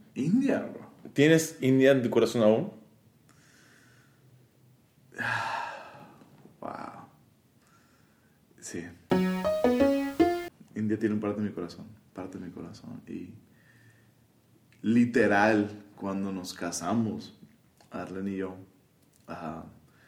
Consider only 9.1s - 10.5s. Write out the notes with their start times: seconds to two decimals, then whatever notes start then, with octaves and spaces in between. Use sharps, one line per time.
9.11 F#3
9.45 D#5
9.64 B3
9.80 C#4
10.20 F4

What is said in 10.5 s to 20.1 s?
India tiene un parte de mi corazón. Parte de mi corazón. Y literal, cuando nos casamos, Arlen y yo, uh,